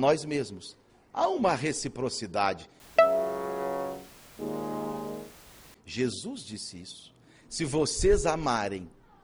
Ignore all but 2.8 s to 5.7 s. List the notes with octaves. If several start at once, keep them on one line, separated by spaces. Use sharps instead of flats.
C#2 C#3 F#3 E5
D#2 A#2 G#3